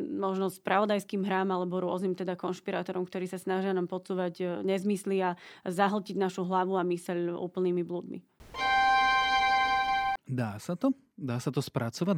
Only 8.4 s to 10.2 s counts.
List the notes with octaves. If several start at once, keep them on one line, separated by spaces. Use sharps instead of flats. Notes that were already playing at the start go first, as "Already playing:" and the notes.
G5 C6